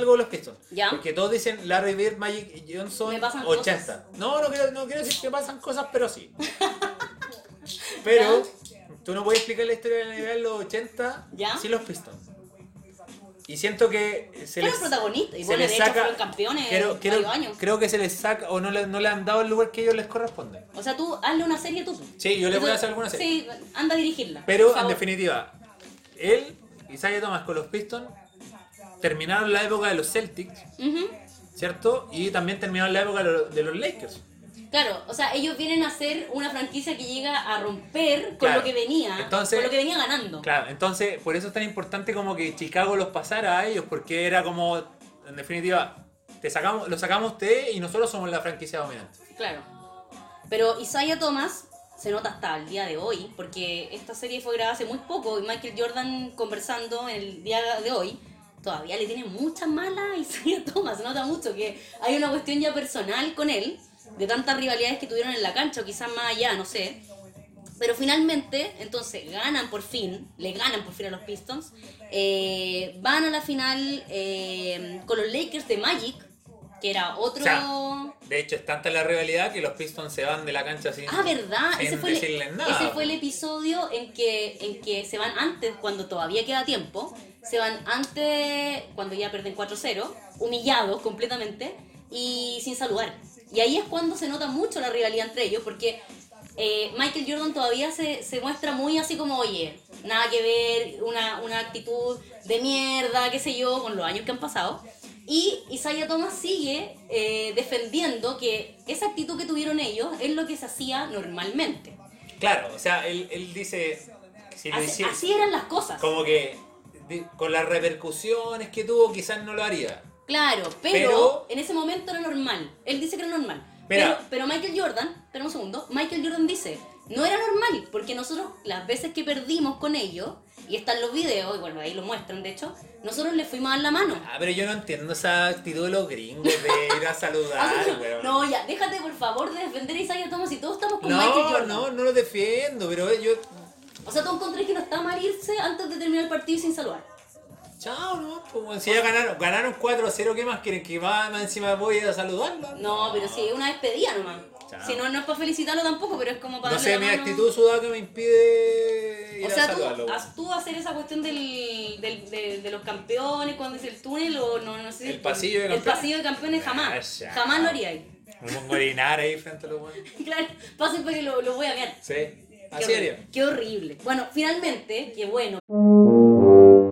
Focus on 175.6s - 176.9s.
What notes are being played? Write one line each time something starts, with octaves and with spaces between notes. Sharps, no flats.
G#3
A#2
G2